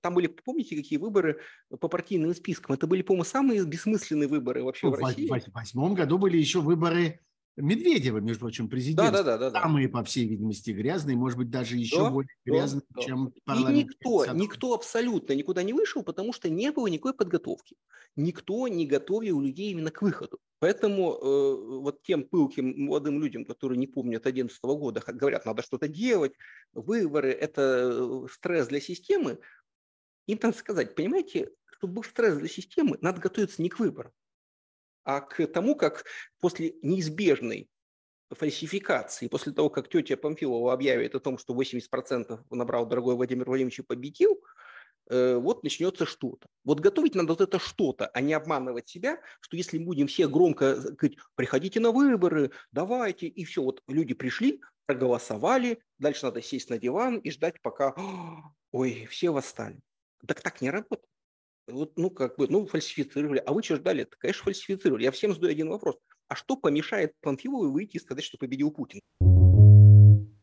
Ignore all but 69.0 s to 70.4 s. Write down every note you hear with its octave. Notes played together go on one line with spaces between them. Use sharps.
F#2
F#2
G#2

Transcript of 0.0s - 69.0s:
Там были, помните, какие выборы по партийным спискам? Это были, по-моему, самые бессмысленные выборы вообще ну, в России. В восьмом году были еще выборы Медведева, между прочим, президент. Да, да, да, да. Самые, по всей видимости, грязные, может быть, даже еще да, более грязные, да, чем да. парламент. И никто, никто абсолютно никуда не вышел, потому что не было никакой подготовки. Никто не готовил людей именно к выходу. Поэтому э, вот тем пылким молодым людям, которые не помнят 2011 года, говорят, надо что-то делать, выборы– это э, стресс для системы, им надо сказать, понимаете, чтобы был стресс для системы, надо готовиться не к выборам, а к тому, как после неизбежной фальсификации, после того, как тетя Памфилова объявит о том, что 80% набрал дорогой Владимир Владимирович и победил, э, вот начнется что-то. Вот готовить надо вот это что-то, а не обманывать себя, что если будем все громко говорить, приходите на выборы, давайте, и все, вот люди пришли, проголосовали, дальше надо сесть на диван и ждать, пока, ой, все восстали. Так так не работает вот, ну, как бы, ну, фальсифицировали. А вы что ждали? Это, конечно, фальсифицировали. Я всем задаю один вопрос. А что помешает Панфиловой выйти и сказать, что победил Путин?